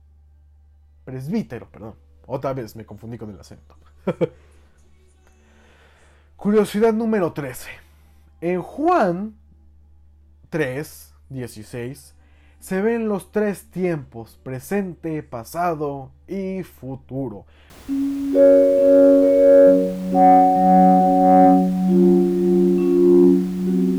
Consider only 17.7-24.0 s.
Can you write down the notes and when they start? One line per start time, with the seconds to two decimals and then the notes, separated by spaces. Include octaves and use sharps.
17.89 C#4
18.33 F#4 A#4 C#5
18.78 C#4
19.22 F#4 A#4 C#5
19.66 F#3
20.11 C#4 F#4 C#5 F#5
20.55 F#3
20.99 C#4 F#4 C#5 F#5
21.44 F#3
21.89 C#4 F4
22.33 F#3
22.78 C#4 F4
23.22 F#3
23.67 C4 F#4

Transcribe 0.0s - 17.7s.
Presbítero, perdón. Otra vez me confundí con el acento. Curiosidad número 13. En Juan 3, 16, se ven los tres tiempos, presente, pasado y futuro,